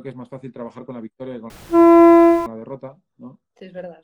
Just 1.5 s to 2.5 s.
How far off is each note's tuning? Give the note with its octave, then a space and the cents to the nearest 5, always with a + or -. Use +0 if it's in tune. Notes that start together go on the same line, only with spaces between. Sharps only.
E4 +40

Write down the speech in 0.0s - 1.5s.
que es más fácil trabajar con la victoria que con